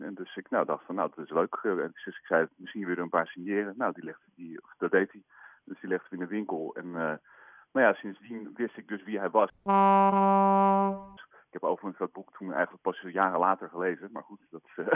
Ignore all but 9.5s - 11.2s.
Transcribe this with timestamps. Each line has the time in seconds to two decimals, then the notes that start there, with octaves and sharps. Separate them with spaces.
9.67 G3
10.12 G3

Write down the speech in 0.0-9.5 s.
En dus ik nou, dacht van nou, dat is leuk. en dus ik zei, misschien weer een paar signeren. Nou, die legde die, dat deed hij. Dus die legde in de winkel. En nou ja, sindsdien wist ik dus wie hij was.